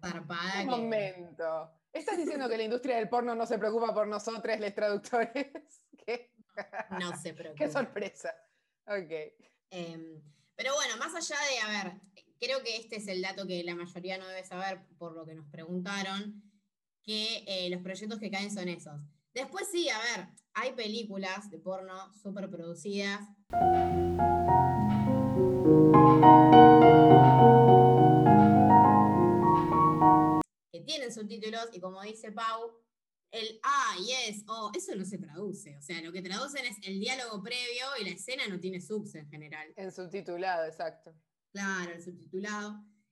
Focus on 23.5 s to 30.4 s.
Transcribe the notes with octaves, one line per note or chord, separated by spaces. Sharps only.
F5
F2 F#5
F2
F3 F5 G#5
C3 F#5 A#5
G#2
C4
F#3
D#3
C3 G#5 C6
D#4 F#5 A#5
A#3 F#5
D#3 F5
C3 F#5
A#3 F#5
F#3 F#5
D#3 F#5
G#2 F5 G#5
F5
C4 F#5
F#5 A#5
G#3 G#5 C6
F3
D#3 A#5 C#6
D#3 A#5 C#6
D#4 F#5 A#5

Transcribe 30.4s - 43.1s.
que tienen subtítulos y como dice Pau, el ah, yes, oh, eso no se traduce. O sea, lo que traducen es el diálogo previo y la escena no tiene subs en general. En subtitulado, exacto. Claro, el subtitulado.